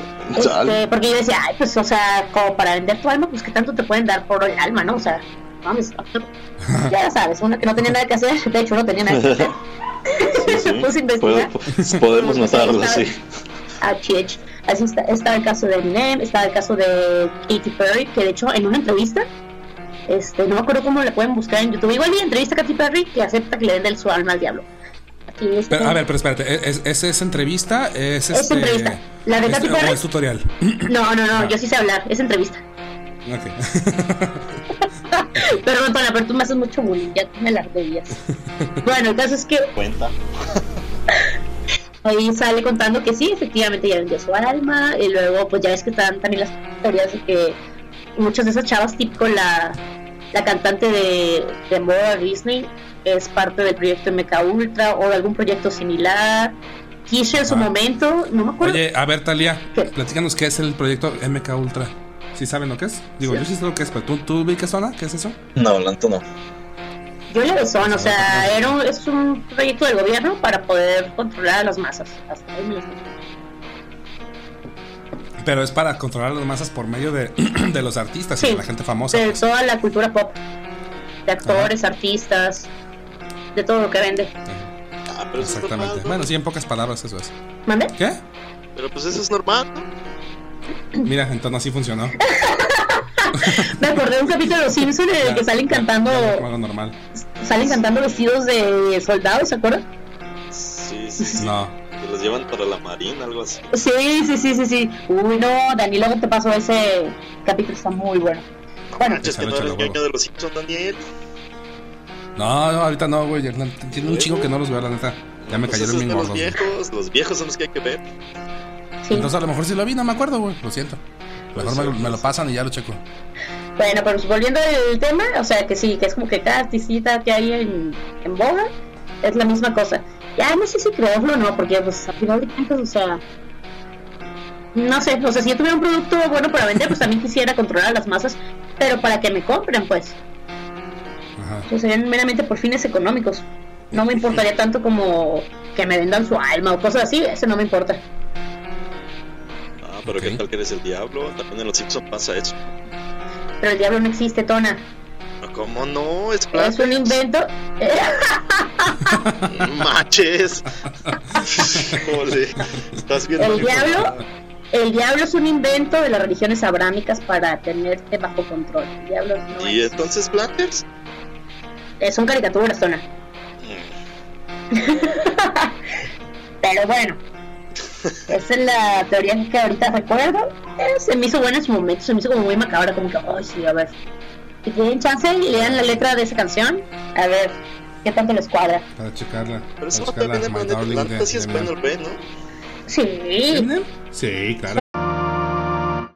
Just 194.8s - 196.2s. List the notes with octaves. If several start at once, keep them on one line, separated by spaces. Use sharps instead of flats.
D#2 F3 A#3 D4 F4 D5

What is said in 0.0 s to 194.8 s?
Este, porque yo decía, ay, pues, o sea, como para vender tu alma, pues que tanto te pueden dar por el alma, ¿no? O sea, vamos, ya sabes, una que no tenía nada que hacer, de hecho no tenía nada que hacer. Sí, sí. Puedo- podemos notarlo, sí. a Chich. Así está, está el caso de Eminem, está el caso de Katy Perry, que de hecho en una entrevista, este, no me acuerdo cómo la pueden buscar en YouTube. Igual vi entrevista a Katy Perry que acepta que le den su alma al diablo. Este- Pero, a ver, pero espérate, ¿es, es, es entrevista? ¿Es, Es este, entrevista. La de es- Katy o Perry. es tutorial? No, no, no, yo sí sé hablar, es entrevista. Ok. Pero Antonio, pero tú me haces mucho bullying, ya tú me las debías. bueno, el caso es que Cuenta. ahí sale contando que sí, efectivamente ya vendió su alma, y luego pues ya ves que están también las teorías de que muchas de esas chavas, tipo la, la cantante de, de moda Disney, es parte del proyecto MK Ultra o de algún proyecto similar. Kisha en su Ah. momento, no me acuerdo. Oye, a ver, Talia, ¿Qué? platícanos qué es el proyecto MK Ultra. ¿Sí saben lo que es? Digo, Sí. yo sí sé lo que es, pero ¿tú, tú ubicas zona? ¿Qué es eso? No, Lanto no. Yo le besón, o sea, era un- es un proyecto del gobierno para poder controlar a las masas. Hasta ahí me las. Pero es para controlar las masas por medio de, de los artistas y de la gente famosa. de pues. toda la cultura pop, de actores, artistas, de todo lo que vende. Ah, pero eso es Exactamente. normal, ¿no? Bueno, sí, en pocas palabras eso es. ¿Mande? ¿Qué? Pero pues eso es normal, ¿no? Mira, entonces así funcionó. Me acordé de un capítulo de Los Simpsons en el que salen cantando, hago normal. salen cantando vestidos de soldados, ¿se acuerdan? Sí, sí, sí. No. Que los llevan para la marina, algo así. Sí, sí, sí, sí, sí. Uy, no, Dani, luego te pasó ese capítulo, está muy bueno. Bueno, Manches, que no Échale, eres échale, ñoño de los Simpsons, Daniel. No, no, ahorita no, güey. Tiene un chingo que no los veo, la neta. Ya me Pues cayeron bien los gordos. güey. viejos, los viejos son los que hay que ver. sí. Entonces a lo mejor sí lo vi, no me acuerdo, güey. Lo siento. Mejor me, me lo pasan y ya lo checo. Bueno, pero volviendo al tema, o sea que sí, que es como que cada artista que hay en, en boga es la misma cosa. Ya no sé si creerlo o no, porque pues al final de cuentas, o sea, no sé, o sea, si yo tuviera un producto bueno para vender, pues también quisiera controlar a las masas, pero para que me compren, pues, Ajá. pues serían meramente por fines económicos. No me importaría tanto como que me vendan su alma o cosas así, eso no me importa. Ah, pero Ok. qué tal que eres el diablo. También en los Simpsons pasa eso. Pero el diablo no existe, Tona. ¿Cómo no? Es Es un invento. Maches. Jole. Estás viendo. El diablo, el diablo es un invento de las religiones abrámicas para tenerte bajo control. El diablo no ¿Y es, entonces Flanders? Eh, son caricaturas, Tona. Mm, Pero bueno, esa es la teoría que ahorita recuerdo. Eh, se me hizo buena en su momento, se me hizo como muy macabra, como que, ay, sí, a ver. Si tienen chance y lean la letra de esa canción, a ver qué tanto les cuadra. Para checarla. Pero eso no. Darling La de- sí es el B, ¿no? Sí. Sí, es claro.